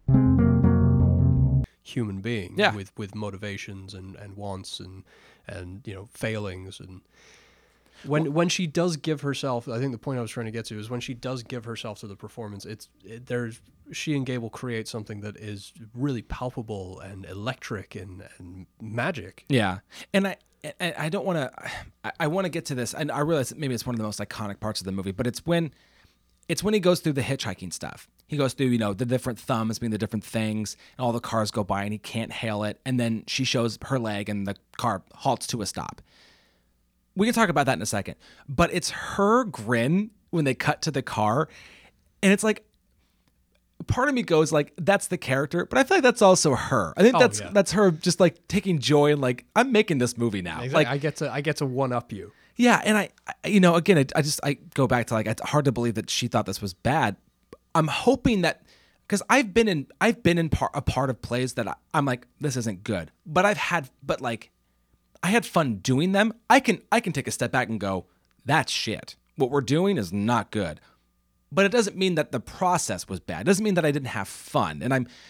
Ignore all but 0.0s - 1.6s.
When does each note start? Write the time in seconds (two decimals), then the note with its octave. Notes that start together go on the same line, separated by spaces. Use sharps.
0.08 C3
0.14 G#3 C4
0.26 F2
0.38 F#3 A#3
0.44 C3
0.63 F2 F#3 A#3
0.81 C3
1.00 F2
1.19 C3
1.36 C#2